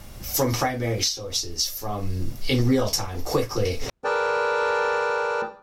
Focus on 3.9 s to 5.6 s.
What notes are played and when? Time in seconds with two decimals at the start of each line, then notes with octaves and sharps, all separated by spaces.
4.04 G#4 A#4 B4 D5 G5 A5